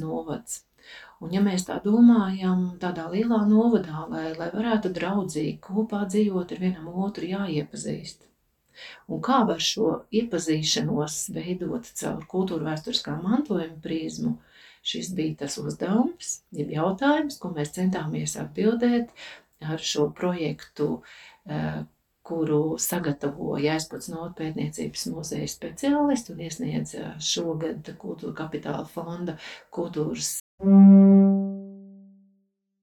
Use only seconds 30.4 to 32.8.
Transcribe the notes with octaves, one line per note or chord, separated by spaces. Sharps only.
G3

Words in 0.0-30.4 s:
novads. Un, ja mēs tā domājam, tādā lielā novadā, lai, lai varētu draudzīgi kopā dzīvot, ir vienam otru jāiepazīst. Un kā var šo iepazīšanos veidot caur kultūra vēsturiskā mantojuma prizmu, šis bija tas uzdevums, jeb jautājums, ko mēs centāmies atbildēt ar šo projektu, eh, kuru sagatavoja Aizpats Notpētniecības muzeja speciālisti un iesniedz eh, šogad Kultūra kapitāla fonda kultūras